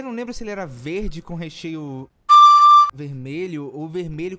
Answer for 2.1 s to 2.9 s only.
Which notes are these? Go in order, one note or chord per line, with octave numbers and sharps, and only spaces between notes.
D6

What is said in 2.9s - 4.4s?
vermelho ou vermelho